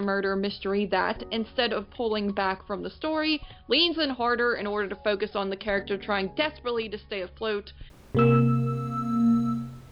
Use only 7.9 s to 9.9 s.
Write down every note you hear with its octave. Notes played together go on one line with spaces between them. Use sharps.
C3 A#3 E6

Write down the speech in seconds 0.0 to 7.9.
murder mystery that, instead of pulling back from the story, leans in harder in order to focus on the character trying desperately to stay afloat